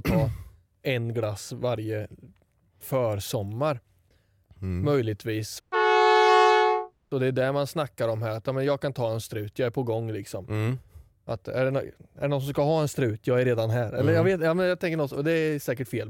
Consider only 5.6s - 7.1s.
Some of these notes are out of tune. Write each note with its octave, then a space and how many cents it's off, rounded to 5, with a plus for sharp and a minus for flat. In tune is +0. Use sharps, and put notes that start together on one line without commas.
F#4 -10 A4 -40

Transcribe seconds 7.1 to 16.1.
Och det är där man snackar om här. Att ja, men jag kan ta en strut, jag är på gång liksom. Mm. Att, är, det, nå- är det någon som ska ha en strut? Jag är redan här. Eller Mm. jag vet, ja, men jag tänker något, och det är säkert fel.